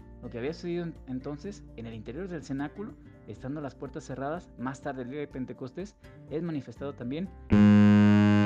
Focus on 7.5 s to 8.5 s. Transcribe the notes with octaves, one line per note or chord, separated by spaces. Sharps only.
G#2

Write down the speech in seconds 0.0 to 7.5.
Lo que había sucedido entonces en el interior del cenáculo, estando las puertas cerradas, más tarde el día de Pentecostés, es manifestado también